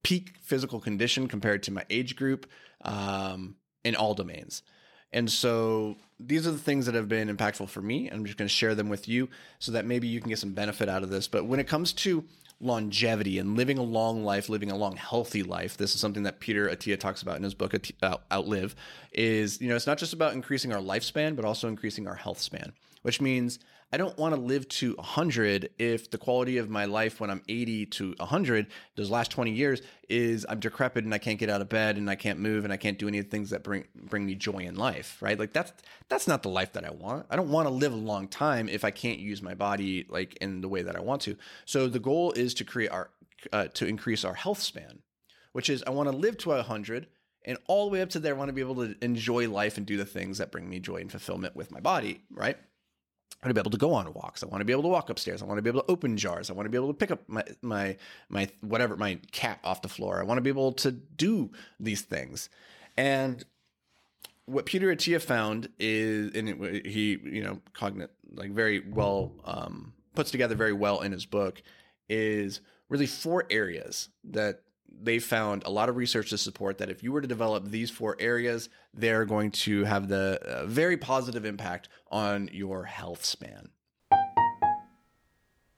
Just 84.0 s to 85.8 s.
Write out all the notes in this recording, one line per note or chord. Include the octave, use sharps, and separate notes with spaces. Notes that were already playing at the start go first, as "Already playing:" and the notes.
G5
A#5
G#5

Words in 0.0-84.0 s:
peak physical condition compared to my age group um, in all domains. And so these are the things that have been impactful for me. I'm just going to share them with you so that maybe you can get some benefit out of this. But when it comes to longevity and living a long life, living a long, healthy life. This is something that Peter Attia talks about in his book, uh, Outlive, is, you know, it's not just about increasing our lifespan, but also increasing our health span, which means I don't want to live to 100 if the quality of my life when I'm 80 to 100, those last 20 years, is I'm decrepit and I can't get out of bed and I can't move and I can't do any of the things that bring bring me joy in life, right? Like that's that's not the life that I want. I don't want to live a long time if I can't use my body like in the way that I want to. So the goal is to create our uh, to increase our health span, which is I want to live to 100 and all the way up to there I want to be able to enjoy life and do the things that bring me joy and fulfillment with my body, right? I want to be able to go on walks. I want to be able to walk upstairs. I want to be able to open jars. I want to be able to pick up my my my whatever my cat off the floor. I want to be able to do these things. And what Peter Attia found is, and it, he you know cognate like very well um, puts together very well in his book is really four areas that they found a lot of research to support that if you were to develop these four areas, they're going to have the uh, very positive impact on your health span.